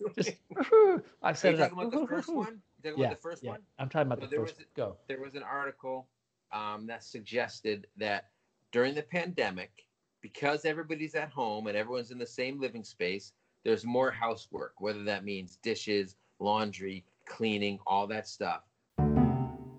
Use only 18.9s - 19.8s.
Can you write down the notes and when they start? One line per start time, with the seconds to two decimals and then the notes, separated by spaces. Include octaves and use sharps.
18.98 D2 D3
19.16 C3 B3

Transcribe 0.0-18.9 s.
Just. I've Are set you it up. talking about the first one? You talking Yeah, about the first yeah. one? I'm talking about So the there first was. Go. there was an article um, that suggested that during the pandemic, because everybody's at home and everyone's in the same living space, there's more housework, whether that means dishes, laundry, cleaning, all that stuff.